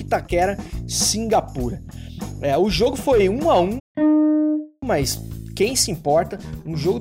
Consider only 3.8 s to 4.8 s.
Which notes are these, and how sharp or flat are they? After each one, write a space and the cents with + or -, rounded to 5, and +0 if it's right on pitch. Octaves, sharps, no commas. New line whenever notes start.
D#4 -35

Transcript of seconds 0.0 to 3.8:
que Taquera, Singapura. É, o jogo foi um a um,